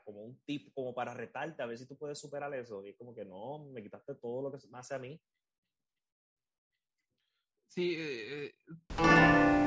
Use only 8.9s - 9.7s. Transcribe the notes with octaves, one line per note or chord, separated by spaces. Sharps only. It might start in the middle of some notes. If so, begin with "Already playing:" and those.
E3
D4
F4
C3